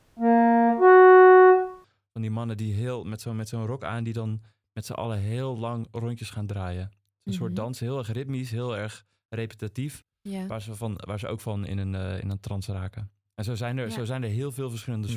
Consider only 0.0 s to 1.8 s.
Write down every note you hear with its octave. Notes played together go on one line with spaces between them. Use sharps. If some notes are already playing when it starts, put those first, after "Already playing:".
A#3
F#4